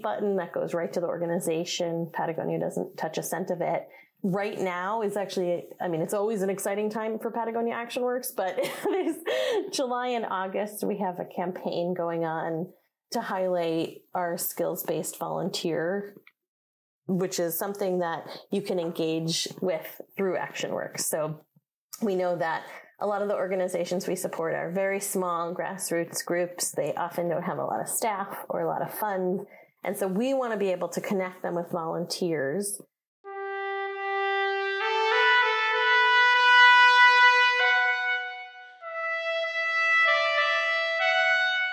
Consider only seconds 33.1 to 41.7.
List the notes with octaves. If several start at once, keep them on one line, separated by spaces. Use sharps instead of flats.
G4
G4
A4
B4
A4
B4
B4
F#5
E5
E5
D5
E5
F#5